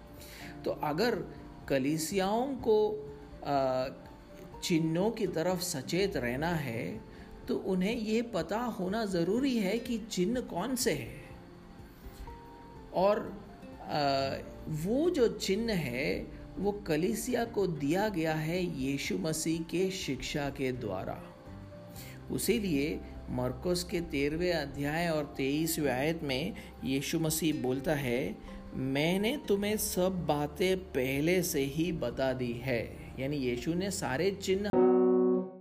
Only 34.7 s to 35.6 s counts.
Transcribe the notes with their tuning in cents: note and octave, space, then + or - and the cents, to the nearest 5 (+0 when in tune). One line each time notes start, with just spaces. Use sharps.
F#3 +0 B3 +35 D5 +0